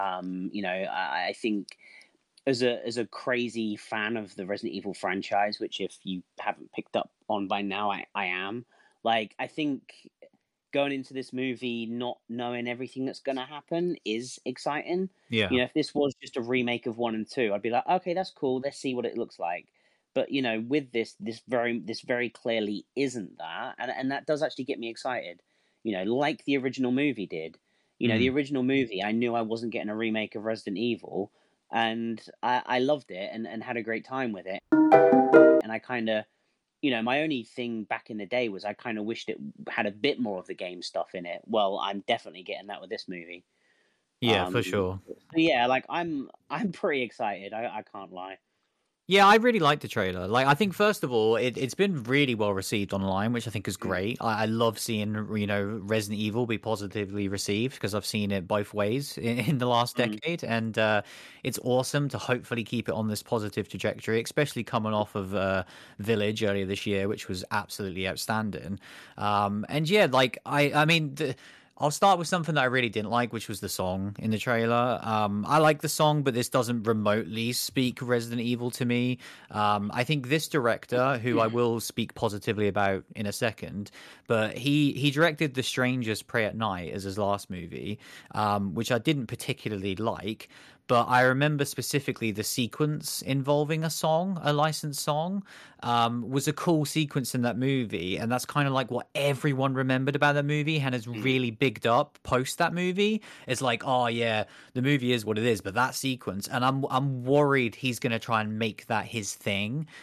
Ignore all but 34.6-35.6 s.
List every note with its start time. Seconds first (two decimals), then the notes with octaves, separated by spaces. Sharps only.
34.72 D#4
34.92 G4 B4 E5 G5
35.12 C4
35.33 E4 G4 A#4 D#5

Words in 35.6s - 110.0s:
And I kind of, you know, my only thing back in the day was I kind of wished it had a bit more of the game stuff in it. Well, I'm definitely getting that with this movie. yeah, for um, sure. Yeah, like I'm I'm pretty excited. I, I can't lie. Yeah, I really like the trailer. Like, I think first of all, it, it's been really well received online, which I think is great. I, I love seeing you know Resident Evil be positively received because I've seen it both ways in, in the last Mm. decade, and uh, it's awesome to hopefully keep it on this positive trajectory, especially coming off of uh, Village earlier this year, which was absolutely outstanding. Um, and yeah, like I, I mean. The, I'll start with something that I really didn't like, which was the song in the trailer. Um, I like the song, but this doesn't remotely speak Resident Evil to me. Um, I think this director, who I will speak positively about in a second, but he he directed The Strangers Prey at Night as his last movie, um, which I didn't particularly like. But I remember specifically the sequence involving a song, a licensed song, um, was a cool sequence in that movie, and that's kind of like what everyone remembered about that movie and has really bigged up post that movie. It's like, oh yeah, the movie is what it is, but that sequence, and I'm I'm worried he's going to try and make that his thing.